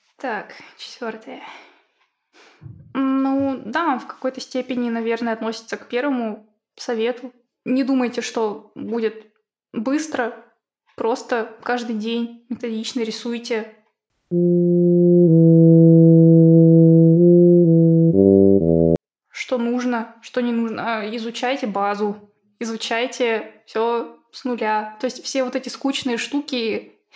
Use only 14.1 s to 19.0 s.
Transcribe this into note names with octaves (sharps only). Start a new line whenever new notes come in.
F3
E3
F3
E3
G2
E2